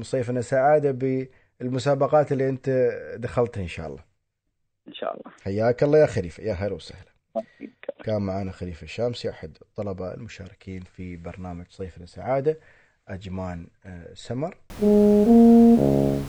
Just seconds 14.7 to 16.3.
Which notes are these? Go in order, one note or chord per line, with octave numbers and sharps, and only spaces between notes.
G#3
A#3
C#2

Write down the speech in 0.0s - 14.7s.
صيفنا سعادة بالمسابقات اللي أنت دخلتها إن شاء الله. إن شاء الله. حياك الله يا خليفة. يا هلا وسهلا. كان معنا خليفة الشامسي أحد الطلبة المشاركين في برنامج صيفنا سعادة أجمان آه، سمر.